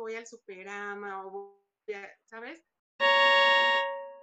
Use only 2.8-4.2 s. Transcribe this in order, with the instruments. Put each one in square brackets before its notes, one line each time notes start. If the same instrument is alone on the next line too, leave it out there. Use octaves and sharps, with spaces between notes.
[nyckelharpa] C#5 A#5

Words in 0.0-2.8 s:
voy al superama o voy a, ¿sabes?